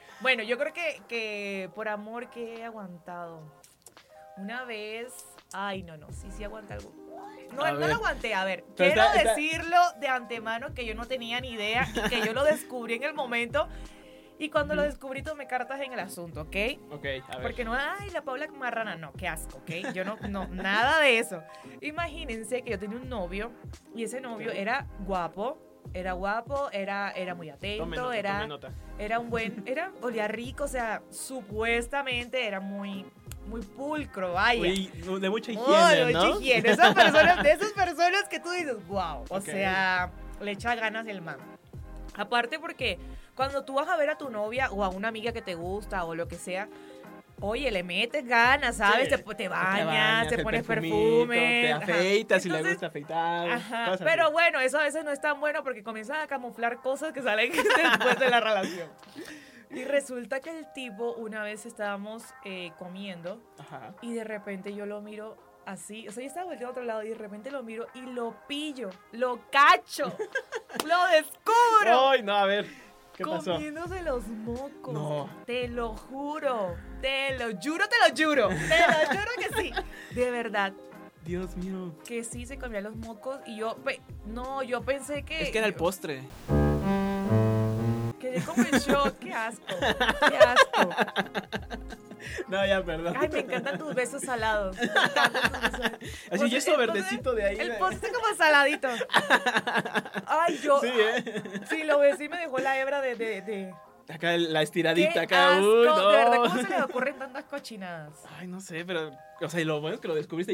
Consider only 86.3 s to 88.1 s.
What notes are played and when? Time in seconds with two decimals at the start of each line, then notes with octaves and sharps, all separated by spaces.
86.48 D2
86.84 G3
87.24 A2
87.76 A#2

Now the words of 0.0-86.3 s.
Bueno, yo creo que, que por amor que he aguantado. Una vez. Ay, no, no, sí, sí aguanté algo. No, A no ver. lo aguanté. A ver, Pero quiero está- está- decirlo de antemano que yo no tenía ni idea y que yo lo descubrí en el momento. Y cuando lo descubrí tomé cartas en el asunto, ¿ok? ok, a ver. Porque no, ay, la Paula Marrana, no, qué asco, ¿ok? Yo no, no, nada de eso. Imagínense que yo tenía un novio y ese novio era guapo, era guapo, era, era muy atento, nota, era, era un buen, era, olía rico, o sea, supuestamente era muy, muy pulcro, vaya. Uy, de mucha higiene, mucha ¿no? higiene. Esas personas, de esas personas que tú dices, wow, o Ok. sea, le echa ganas el man. Aparte porque cuando tú vas a ver a tu novia o a una amiga que te gusta o lo que sea, oye, le metes ganas, ¿sabes? Sí. Te, te bañas, te, el pones perfumito, perfume. Te afeitas si le gusta afeitar. Ajá, cosas pero así. bueno, eso a veces no es tan bueno porque comienzan a camuflar cosas que salen después de la relación. Y resulta que el tipo, una vez estábamos eh, comiendo Ajá. y de repente yo lo miro así, o sea, yo estaba volteando a otro lado y de repente lo miro y lo pillo, lo cacho, lo descubro. Ay, no, a ver. ¿Qué pasó? Comiéndose los mocos. No. Te lo juro. Te lo juro, te lo juro. Te lo juro que sí. De verdad. Dios mío. Que sí se comía los mocos y yo. pe- no, yo pensé que. Es que era el postre.